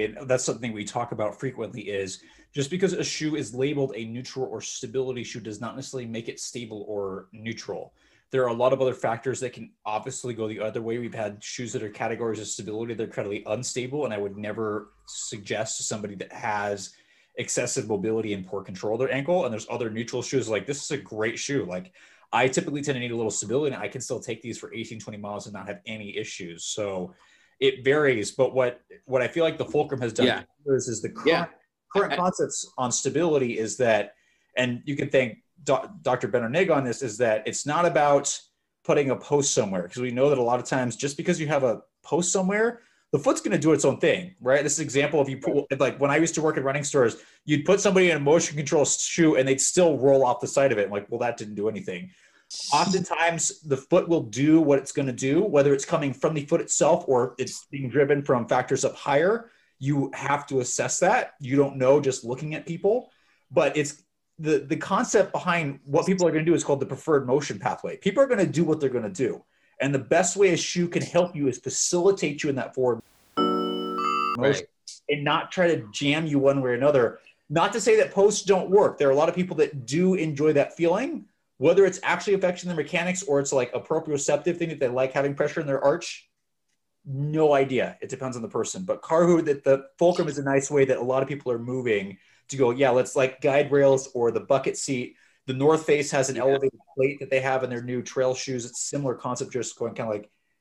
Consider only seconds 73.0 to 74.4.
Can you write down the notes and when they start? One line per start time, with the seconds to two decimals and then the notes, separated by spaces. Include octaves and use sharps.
73.37 F#3 A#3 D4 E6
73.98 D6
74.04 D#6